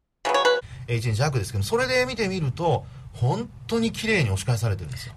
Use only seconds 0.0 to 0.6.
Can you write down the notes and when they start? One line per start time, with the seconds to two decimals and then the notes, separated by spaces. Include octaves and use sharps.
0.25 C#3 F#3 B3
0.34 C#5
0.45 B4